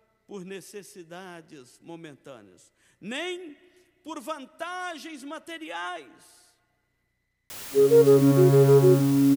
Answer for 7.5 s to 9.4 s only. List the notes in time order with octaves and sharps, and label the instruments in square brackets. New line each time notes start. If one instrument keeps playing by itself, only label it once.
[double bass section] C#3 [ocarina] G#4
[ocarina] A#4
G#4
C#4
F#4
G#4
G#4
F#4
C#4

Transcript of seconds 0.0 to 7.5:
por necessidades momentâneas, nem por vantagens materiais.